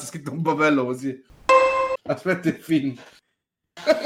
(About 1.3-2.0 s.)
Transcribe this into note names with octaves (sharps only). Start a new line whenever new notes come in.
C5